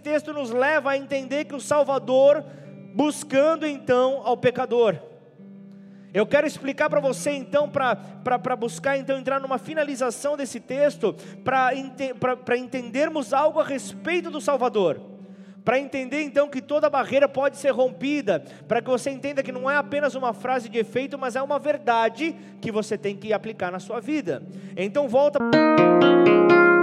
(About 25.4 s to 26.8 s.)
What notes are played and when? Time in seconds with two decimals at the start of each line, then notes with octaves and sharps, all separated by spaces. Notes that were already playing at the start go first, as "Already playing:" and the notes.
Already playing: A#3
25.53 D#4
25.78 F3
26.01 C#4
26.26 G#3
26.49 F4